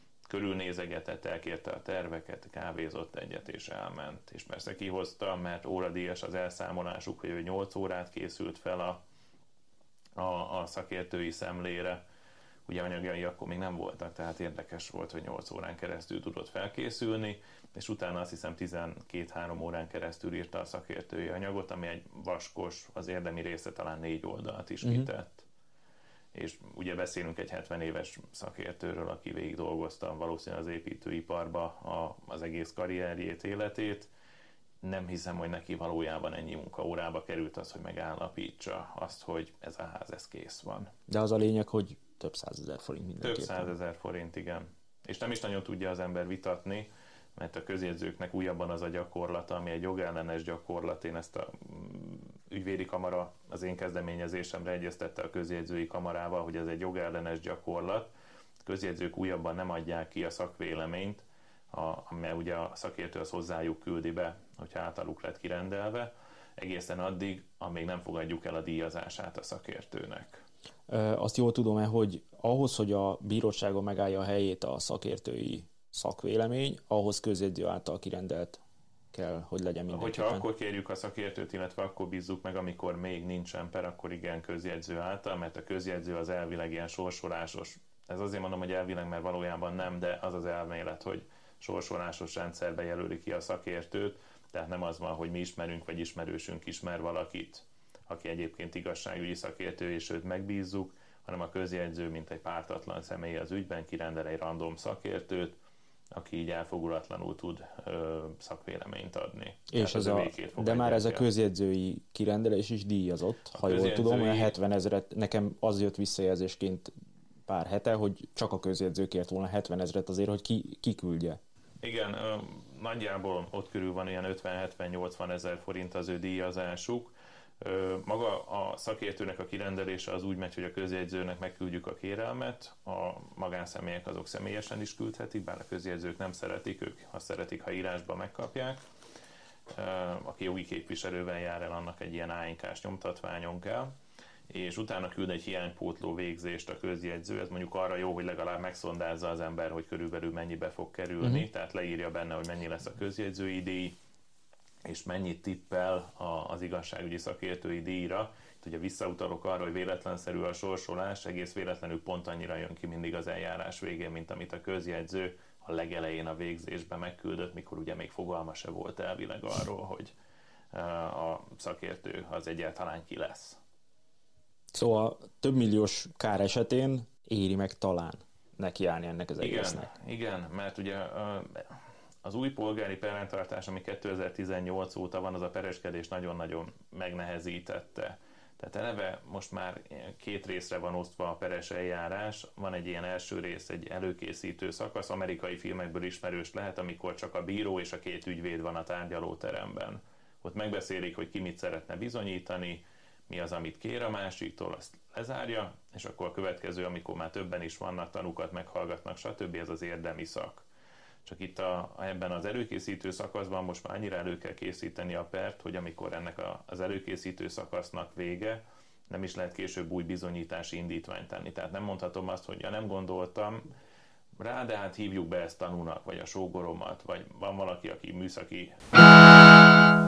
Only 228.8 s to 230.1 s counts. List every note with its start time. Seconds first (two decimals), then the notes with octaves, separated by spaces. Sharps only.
228.95 E3 G#3 F#5 F6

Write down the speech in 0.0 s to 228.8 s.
körülnézegetett, elkérte a terveket, kávézott egyet és elment. És persze kihozta, mert óradíjas az elszámolásuk, hogy ő 8 órát készült fel a, a, a szakértői szemlére, ugye anyagjai akkor még nem voltak, tehát érdekes volt, hogy 8 órán keresztül tudott felkészülni, és utána azt hiszem 12-3 órán keresztül írta a szakértői anyagot, ami egy vaskos, az érdemi része talán négy oldalt is uh-huh. kitett. És ugye beszélünk egy 70 éves szakértőről, aki végig dolgozta valószínűleg az építőiparba a, az egész karrierjét, életét. Nem hiszem, hogy neki valójában ennyi munkaórába került az, hogy megállapítsa azt, hogy ez a ház, ez kész van. De az a lényeg, hogy több százezer forint mindenképpen. Több százezer forint, igen. És nem is nagyon tudja az ember vitatni, mert a közjegyzőknek újabban az a gyakorlata, ami egy jogellenes gyakorlat. Én ezt a mm, ügyvédi kamara az én kezdeményezésemre egyeztette a közjegyzői kamarával, hogy ez egy jogellenes gyakorlat. A közjegyzők újabban nem adják ki a szakvéleményt, a, mert ugye a szakértő az hozzájuk küldi be, hogyha általuk lett kirendelve, egészen addig, amíg nem fogadjuk el a díjazását a szakértőnek. Azt jól tudom-e, hogy ahhoz, hogy a bíróságon megállja a helyét a szakértői szakvélemény, ahhoz közjegyző által kirendelt kell, hogy legyen mindenképpen. Hogyha akkor kérjük a szakértőt, illetve akkor bízzuk meg, amikor még nincsen per, akkor igen közjegyző által, mert a közjegyző az elvileg ilyen sorsolásos. Ez azért mondom, hogy elvileg, mert valójában nem, de az az elmélet, hogy sorsolásos rendszerbe jelöli ki a szakértőt, tehát nem az van, hogy mi ismerünk, vagy ismerősünk ismer valakit, aki egyébként igazságügyi szakértő, és őt megbízzuk, hanem a közjegyző, mint egy pártatlan személy az ügyben kirendel egy random szakértőt, aki így elfogulatlanul tud ö, szakvéleményt adni. És ez a, de már ez a közjegyzői kirendelés is díjazott, ha jól tudom, olyan 70 ezeret, nekem az jött visszajelzésként pár hete, hogy csak a közjegyzőkért volna 70 ezeret azért, hogy ki, kiküldje. Igen, ö, nagyjából ott körül van ilyen 50-70-80 ezer forint az ő díjazásuk, maga a szakértőnek a kirendelése az úgy megy, hogy a közjegyzőnek megküldjük a kérelmet, a magánszemélyek azok személyesen is küldhetik, bár a közjegyzők nem szeretik, ők azt szeretik, ha írásban megkapják. Aki jogi képviselővel jár el, annak egy ilyen áinkás nyomtatványon kell és utána küld egy hiánypótló végzést a közjegyző, ez mondjuk arra jó, hogy legalább megszondázza az ember, hogy körülbelül mennyibe fog kerülni, uh-huh. tehát leírja benne, hogy mennyi lesz a közjegyzői díj, és mennyit tippel az igazságügyi szakértői díjra. Itt ugye visszautalok arra, hogy véletlenszerű a sorsolás, egész véletlenül pont annyira jön ki mindig az eljárás végén, mint amit a közjegyző a legelején a végzésbe megküldött, mikor ugye még fogalma se volt elvileg arról, hogy a szakértő az egyáltalán ki lesz. Szóval több milliós kár esetén éri meg talán nekiállni ennek az igen, egésznek. Igen, mert ugye az új polgári perrendtartás, ami 2018 óta van, az a pereskedés nagyon-nagyon megnehezítette. Tehát eleve most már két részre van osztva a peres eljárás. Van egy ilyen első rész, egy előkészítő szakasz, amerikai filmekből ismerős lehet, amikor csak a bíró és a két ügyvéd van a tárgyalóteremben. Ott megbeszélik, hogy ki mit szeretne bizonyítani, mi az, amit kér a másiktól, azt lezárja, és akkor a következő, amikor már többen is vannak, tanúkat meghallgatnak, stb. ez az érdemi szak. Csak itt a, ebben az előkészítő szakaszban most már annyira elő kell készíteni a pert, hogy amikor ennek a, az előkészítő szakasznak vége, nem is lehet később új bizonyítási indítványt tenni. Tehát nem mondhatom azt, hogy ja nem gondoltam rá, de hát hívjuk be ezt tanúnak, vagy a sógoromat, vagy van valaki, aki műszaki